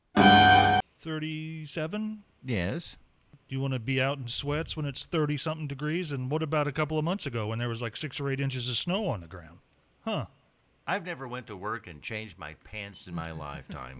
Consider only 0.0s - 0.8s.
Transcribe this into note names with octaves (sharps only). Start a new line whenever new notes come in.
C#2 G2 F#5 G5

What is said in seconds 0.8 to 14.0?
37? Yes. Do you want to be out in sweats when it's 30 something degrees? And what about a couple of months ago when there was like six or eight inches of snow on the ground? Huh. I've never went to work and changed my pants in my lifetime.